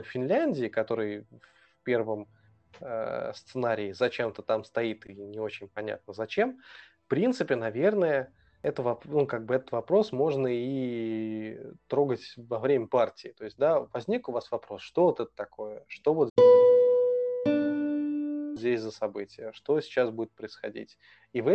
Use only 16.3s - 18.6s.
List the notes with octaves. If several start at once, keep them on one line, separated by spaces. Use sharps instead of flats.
B4
D4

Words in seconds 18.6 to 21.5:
здесь за событие, что сейчас будет происходить. И вы